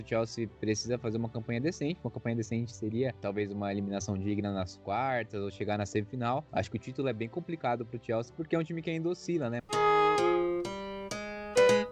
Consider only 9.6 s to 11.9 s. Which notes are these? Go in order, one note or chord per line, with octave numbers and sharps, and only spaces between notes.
D#3 G#4
F3
G3
G#3
G3 B4
G#3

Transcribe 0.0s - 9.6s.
O Chelsea precisa fazer uma campanha decente. Uma campanha decente seria talvez uma eliminação digna nas quartas ou chegar na semifinal. Acho que o título é bem complicado pro Chelsea porque é um time que ainda oscila, né?